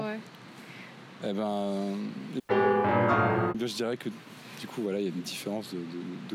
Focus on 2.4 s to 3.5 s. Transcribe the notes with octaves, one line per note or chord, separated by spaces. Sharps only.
G#2 G#3 B3 G4
G2 A#2
B1 A2 F5 C#6 D#6 F6
F3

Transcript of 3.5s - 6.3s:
bien, je dirais que du coup, voilà, il y a une différence de, de,